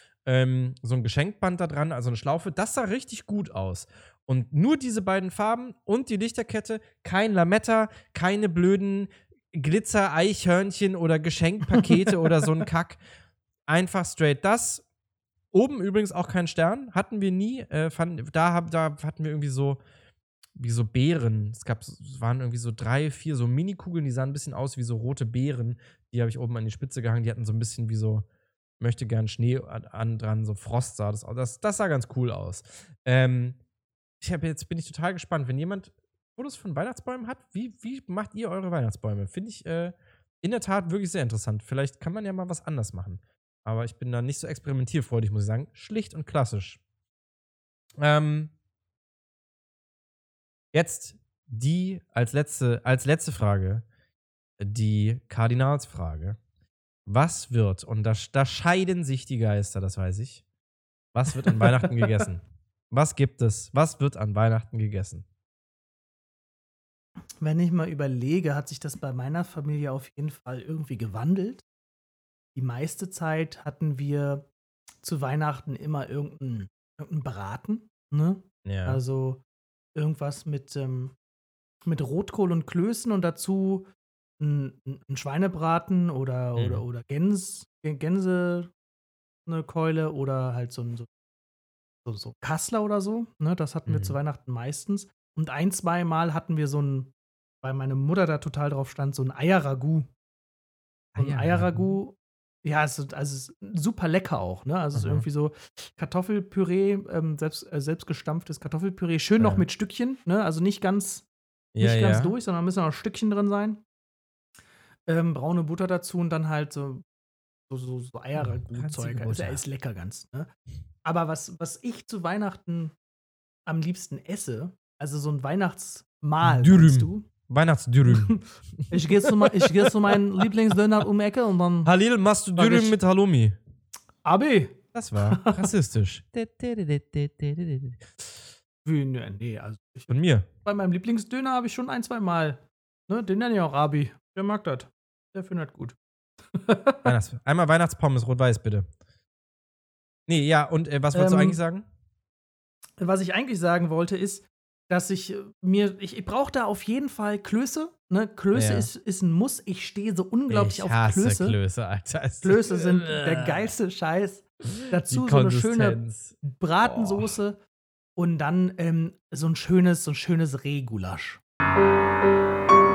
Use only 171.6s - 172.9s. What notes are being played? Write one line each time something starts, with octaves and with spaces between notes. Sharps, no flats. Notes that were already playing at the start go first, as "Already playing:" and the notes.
Already playing: G1 F#2
G3
G3
G3 C#6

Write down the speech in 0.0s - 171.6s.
ähm, so ein Geschenkband da dran, also eine Schlaufe. Das sah richtig gut aus. Und nur diese beiden Farben und die Lichterkette, kein Lametta, keine blöden Glitzer-Eichhörnchen oder Geschenkpakete oder so ein Kack. Einfach straight das. Oben übrigens auch kein Stern, hatten wir nie. Äh, fand, da, hab, da hatten wir irgendwie so, wie so Beeren. Es gab, es waren irgendwie so drei, vier so Mini-Kugeln, die sahen ein bisschen aus wie so rote Beeren. Die habe ich oben an die Spitze gehangen. Die hatten so ein bisschen wie so, möchte gern Schnee an, an dran, so Frost sah das aus. Das, das sah ganz cool aus. Ähm, ich habe jetzt bin ich total gespannt, wenn jemand Fotos von Weihnachtsbäumen hat, wie, wie macht ihr eure Weihnachtsbäume? Finde ich äh, in der Tat wirklich sehr interessant. Vielleicht kann man ja mal was anders machen. Aber ich bin da nicht so experimentierfreudig, muss ich sagen. Schlicht und klassisch. Ähm, jetzt die als letzte, als letzte Frage, die Kardinalsfrage. Was wird, und da, da scheiden sich die Geister, das weiß ich. Was wird an Weihnachten gegessen? Was gibt es? Was wird an Weihnachten gegessen? Wenn ich mal überlege, hat sich das bei meiner Familie auf jeden Fall irgendwie gewandelt. Die meiste Zeit hatten wir zu Weihnachten immer irgendeinen irgendein Braten. Ne? Ja. Also irgendwas mit, ähm, mit Rotkohl und Klößen und dazu ein, ein Schweinebraten oder, Mhm. oder, oder Gäns, Gänse, eine Keule oder halt so ein so, so, Kassler oder so. Ne? Das hatten wir Mhm. zu Weihnachten meistens. Und ein, zwei Mal hatten wir so ein, weil meine Mutter da total drauf stand, so ein Eierragout. So ein Eierragout, ja, es ist, also es ist super lecker auch, ne? Also es ist Aha. irgendwie so Kartoffelpüree, ähm, selbst, äh, selbstgestampftes Kartoffelpüree, schön noch Ja. mit Stückchen, ne? Also nicht ganz, nicht ja. ganz durch, sondern müssen noch Stückchen drin sein. Ähm, braune Butter dazu und dann halt so, so, so, so Eierragout-Zeug. Ranzige Ist, lecker ganz, ne? Aber was, was ich zu Weihnachten am liebsten esse, also so ein Weihnachtsmahl, Dürüm. du? Weihnachtsdürüm. Ich gehe zu, ich geh zu meinem Lieblingsdöner um die Ecke und dann Halil, machst du Dürüm mit Halloumi? Abi. Das war rassistisch. Nee, also ich, Von mir. bei meinem Lieblingsdöner habe ich schon ein, zwei Mal. Ne, den nenne ich auch Abi. Der mag das. Der findet das gut. Weihnachts Einmal Weihnachtspommes, rot-weiß, bitte. Nee, ja, und äh, was wolltest du Ähm, eigentlich sagen? Was ich eigentlich sagen wollte, ist, dass ich äh, mir, ich, ich brauche da auf jeden Fall Klöße. Ne? Klöße Ja. ist, ist ein Muss. Ich stehe so unglaublich ich auf hasse Klöße. Klöße, Alter. Klöße sind der geilste Scheiß. Dazu so eine schöne. Bratensoße und dann ähm, so ein schönes, so ein schönes Rehgulasch.